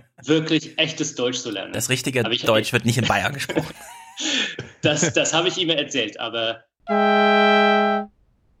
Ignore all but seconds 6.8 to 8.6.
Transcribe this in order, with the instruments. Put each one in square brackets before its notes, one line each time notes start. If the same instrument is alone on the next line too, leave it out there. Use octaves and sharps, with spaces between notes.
[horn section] G#3 E5 G5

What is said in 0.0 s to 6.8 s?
wirklich echtes Deutsch zu lernen. Das richtige ich- Deutsch wird nicht in Bayern gesprochen. Das, das habe ich ihm erzählt, aber